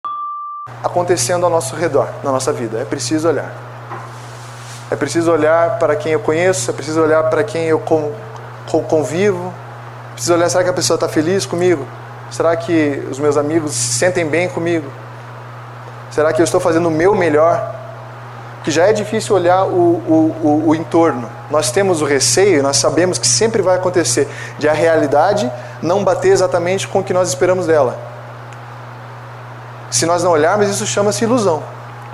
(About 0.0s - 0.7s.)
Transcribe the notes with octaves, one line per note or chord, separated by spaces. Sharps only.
D6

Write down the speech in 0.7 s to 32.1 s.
acontecendo ao nosso redor, na nossa vida. É preciso olhar. É preciso olhar para quem eu conheço, é preciso olhar para quem eu convivo. Preciso olhar, será que a pessoa está feliz comigo? Será que os meus amigos se sentem bem comigo? Será que eu estou fazendo o meu melhor? Que já é difícil olhar o, o, o, o entorno. Nós temos o receio, nós sabemos que sempre vai acontecer de a realidade não bater exatamente com o que nós esperamos dela. Se nós não olharmos, isso chama-se ilusão.